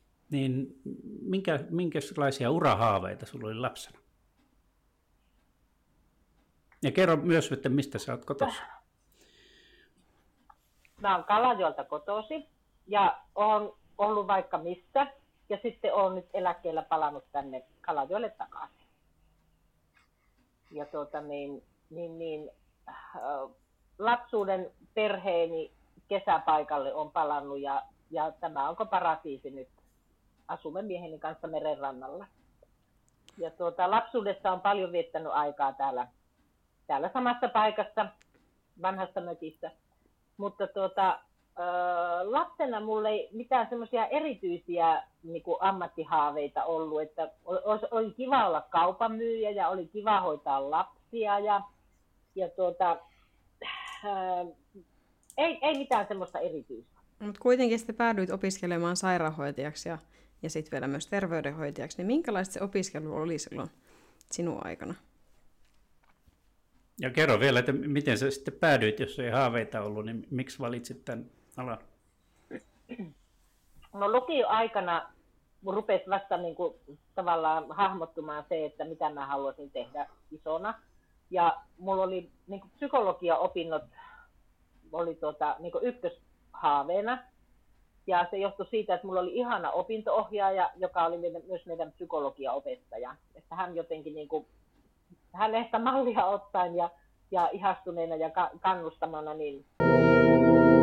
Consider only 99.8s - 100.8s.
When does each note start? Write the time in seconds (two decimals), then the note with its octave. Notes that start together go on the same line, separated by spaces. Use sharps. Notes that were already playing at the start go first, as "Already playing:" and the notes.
Already playing: E2 C3 E3 A#4
100.32 A#4